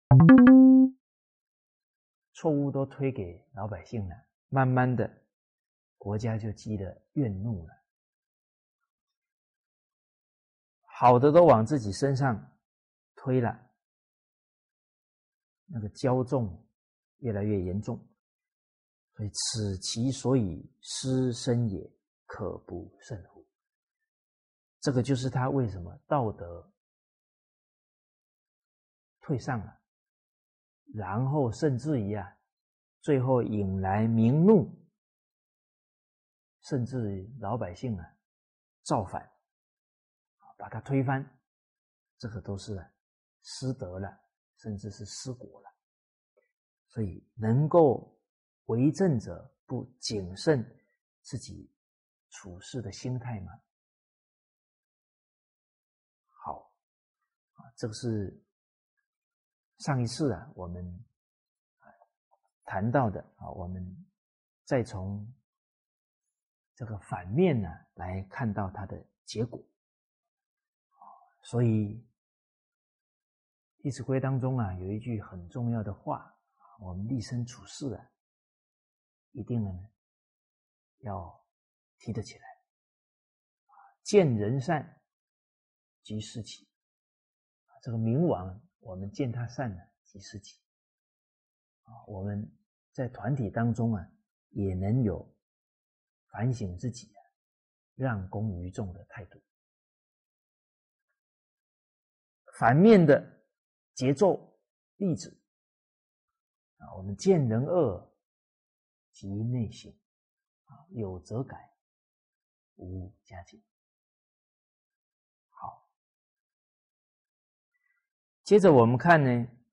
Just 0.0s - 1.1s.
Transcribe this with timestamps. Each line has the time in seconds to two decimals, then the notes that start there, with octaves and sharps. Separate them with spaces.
0.11 C3
0.20 E3
0.29 C4
0.38 B3
0.47 C4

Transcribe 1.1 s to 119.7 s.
错误都推给老百姓了，慢慢的，国家就积了怨怒了。好的都往自己身上推了。那个骄纵越来越严重，所以此其所以失身也，可不慎乎？这个就是他为什么道德退上了，然后甚至于啊，最后引来民怒，甚至于老百姓啊造反，把他推翻，这个都是失德了。甚至是失国了，所以能够为政者不谨慎自己处事的心态吗？好啊，这个是上一次啊我们谈到的啊，我们再从这个反面呢来看到它的结果，所以。《弟子规》当中啊，有一句很重要的话我们立身处世啊，一定呢要提得起来啊。见人善，即事起这个明王，我们见他善呢，即事起啊。我们在团体当中啊，也能有反省自己啊，让功于众的态度。反面的。节奏例子啊，我们见人恶即内省啊，有则改，无加减。好，接着我们看呢，